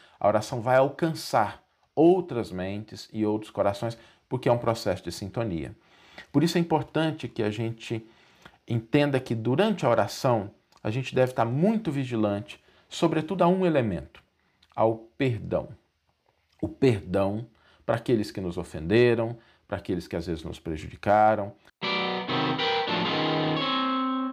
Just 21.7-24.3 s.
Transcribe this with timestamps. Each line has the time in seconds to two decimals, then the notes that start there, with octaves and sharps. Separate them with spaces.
21.83 F#3 B3 D5
22.28 C3 D#3 F#3 B3 C4
22.59 A#4 B4 G5
22.87 A2 F3 F#3 D4
23.05 D#3 G3 B3 C#4 F4 G#4
23.57 C4 C#5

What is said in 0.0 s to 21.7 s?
a oração vai alcançar outras mentes e outros corações, porque é um processo de sintonia. Por isso é importante que a gente entenda que durante a oração a gente deve estar muito vigilante, sobretudo a um elemento, ao perdão. O perdão para aqueles que nos ofenderam, para aqueles que às vezes nos prejudicaram.